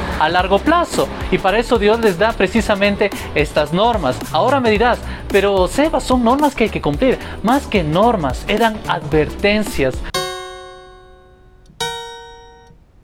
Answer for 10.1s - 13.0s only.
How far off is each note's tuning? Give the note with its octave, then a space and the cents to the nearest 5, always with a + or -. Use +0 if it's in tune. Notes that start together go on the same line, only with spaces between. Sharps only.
F#4 +0 C5 +40
A#4 +0 F#5 +35